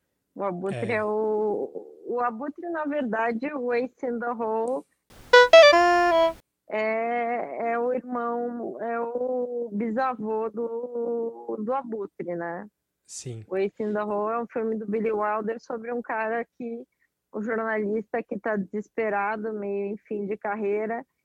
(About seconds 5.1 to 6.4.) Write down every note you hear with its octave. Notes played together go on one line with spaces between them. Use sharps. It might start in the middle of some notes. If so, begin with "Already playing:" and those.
B4
E5
D5
F4
E4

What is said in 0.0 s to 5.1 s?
O Abutre É. é, o... O Abutre, na verdade, o Ace in the Hole